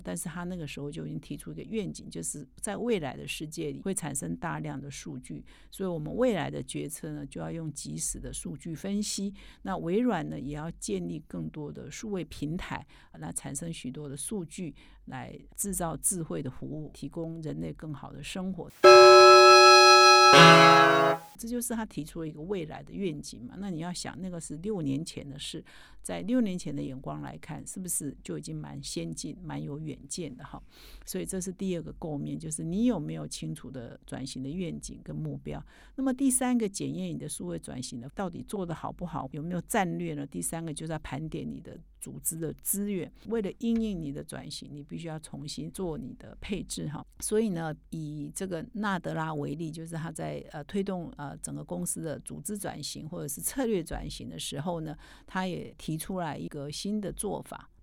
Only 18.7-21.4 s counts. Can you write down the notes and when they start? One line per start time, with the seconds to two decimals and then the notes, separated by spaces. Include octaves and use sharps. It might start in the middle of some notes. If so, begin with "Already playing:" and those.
18.84 F#4 D5 G#5 E6
20.33 C#3 E3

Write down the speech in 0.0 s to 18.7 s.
但是他那个时候就已经提出一个愿景，就是在未来的世界里会产生大量的数据，所以我们未来的决策呢就要用及时的数据分析。那微软呢也要建立更多的数位平台。来产生许多的数据，来制造智慧的服务，提供人类更好的生活。